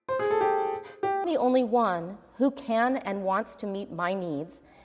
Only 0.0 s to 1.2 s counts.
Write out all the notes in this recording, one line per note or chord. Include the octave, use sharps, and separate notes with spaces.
C5
G#4
A4
G4
G4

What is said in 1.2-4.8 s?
the only one who can and wants to meet my needs,